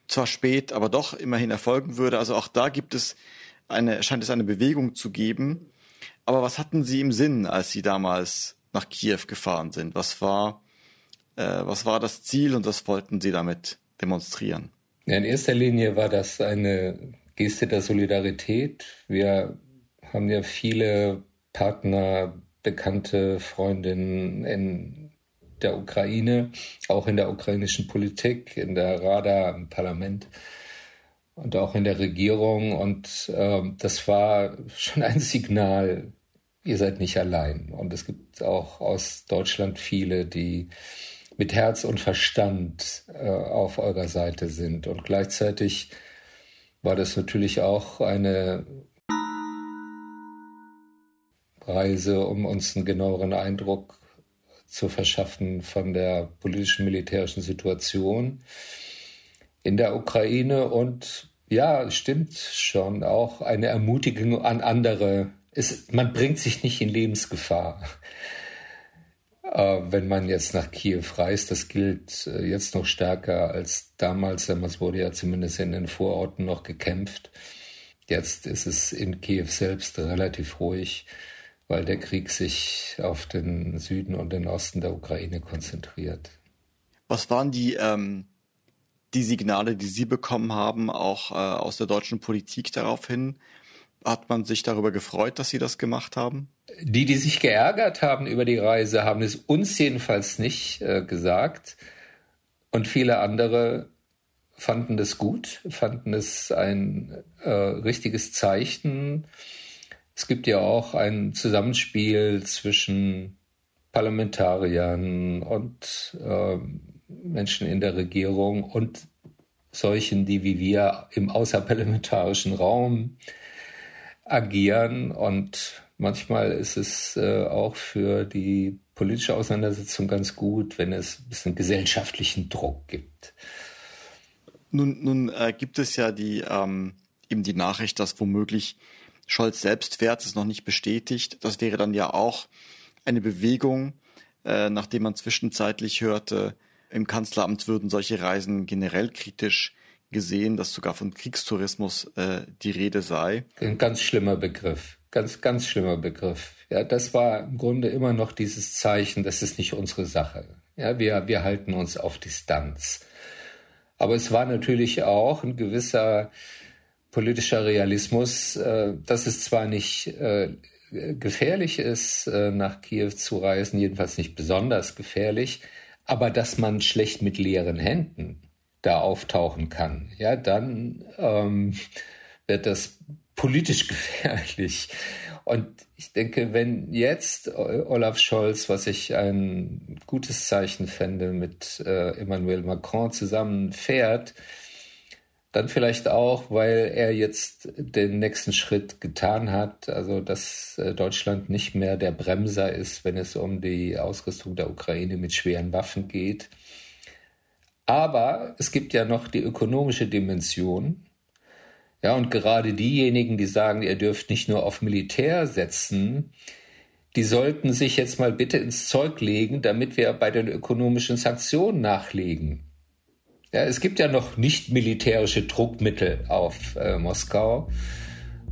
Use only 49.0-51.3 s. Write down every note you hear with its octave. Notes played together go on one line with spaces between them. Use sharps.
A3 D#4 A#5 B5 F#6